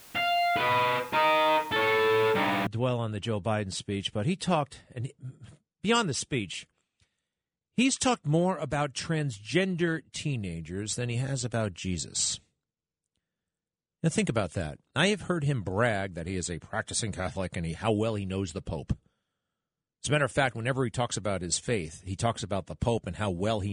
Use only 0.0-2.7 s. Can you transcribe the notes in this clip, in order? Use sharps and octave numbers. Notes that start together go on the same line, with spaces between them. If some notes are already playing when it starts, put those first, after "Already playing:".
F5
B4 D#5
A#4 D#5
A4 C#5
G2 D#4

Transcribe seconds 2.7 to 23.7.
dwell on the Joe Biden speech, but he talked, and beyond the speech, he's talked more about transgender teenagers than he has about Jesus. Now think about that. I have heard him brag that he is a practicing Catholic and he, how well he knows the Pope. As a matter of fact, whenever he talks about his faith, he talks about the Pope and how well he